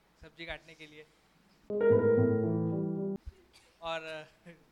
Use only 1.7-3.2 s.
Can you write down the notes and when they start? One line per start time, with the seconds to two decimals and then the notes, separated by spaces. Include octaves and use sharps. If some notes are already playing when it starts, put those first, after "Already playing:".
Already playing: G#3
1.81 A#4
1.90 A2 B4
1.99 A#4
2.17 A2
2.44 E3
2.71 G3
2.97 G3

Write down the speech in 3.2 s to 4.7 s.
और,